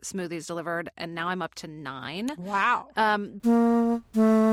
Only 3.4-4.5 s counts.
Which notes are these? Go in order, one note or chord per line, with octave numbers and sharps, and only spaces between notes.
A#3
A3